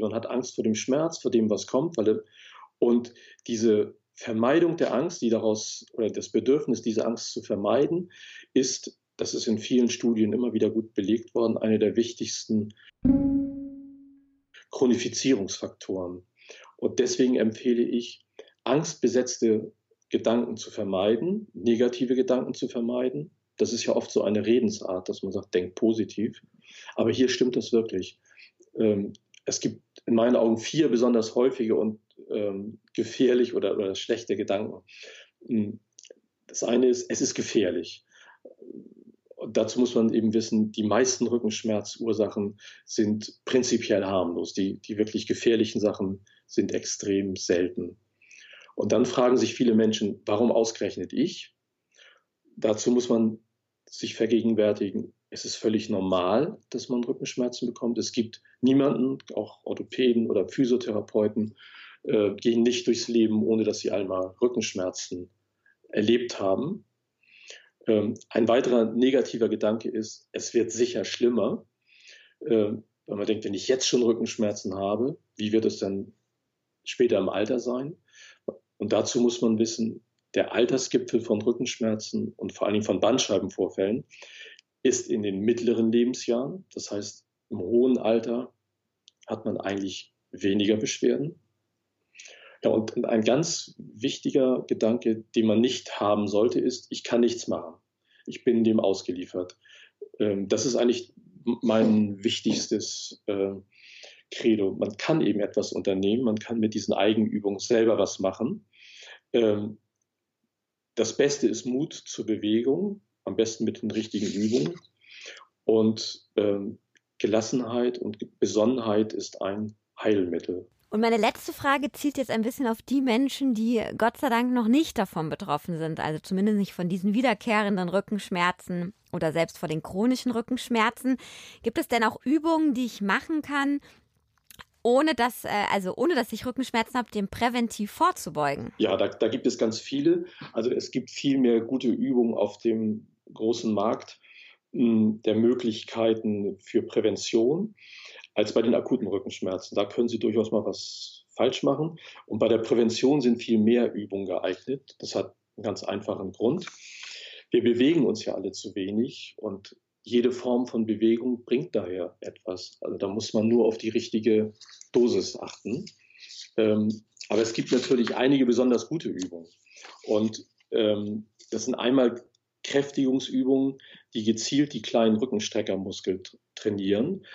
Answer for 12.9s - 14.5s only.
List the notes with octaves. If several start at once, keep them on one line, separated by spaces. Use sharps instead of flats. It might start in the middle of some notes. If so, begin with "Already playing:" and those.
C4 C#4